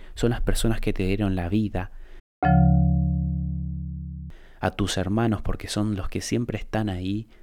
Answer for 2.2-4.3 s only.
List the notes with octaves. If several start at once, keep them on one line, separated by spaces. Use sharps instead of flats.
D2 C#3 F3